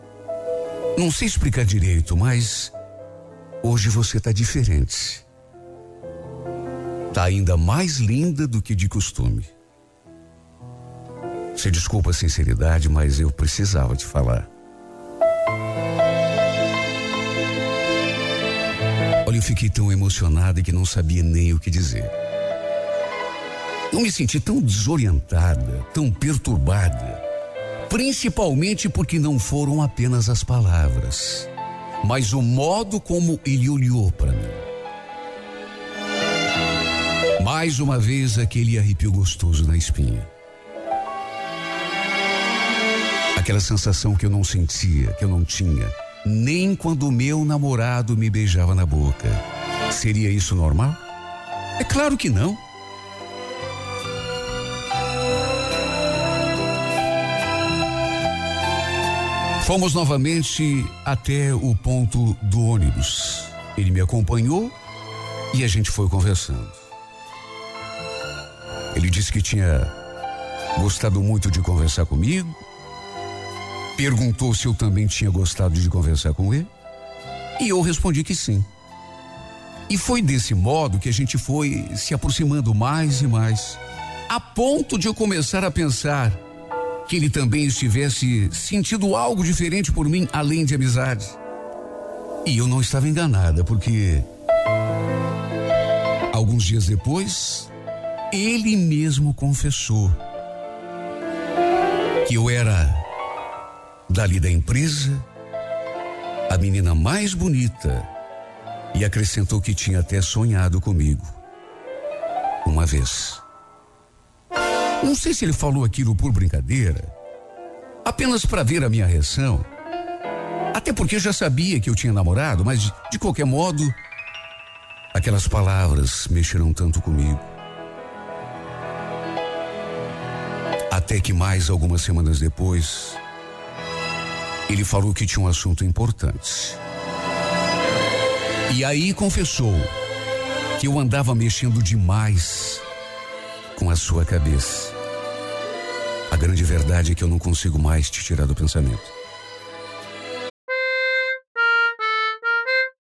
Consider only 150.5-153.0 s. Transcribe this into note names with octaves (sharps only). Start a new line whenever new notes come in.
C5
A#4
A4
A#4
C5